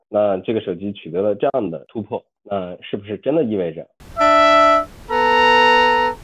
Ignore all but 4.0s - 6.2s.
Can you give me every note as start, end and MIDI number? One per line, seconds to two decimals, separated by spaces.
4.19 4.80 62
4.19 4.80 76
5.11 6.10 59
5.11 6.10 69
5.11 6.10 82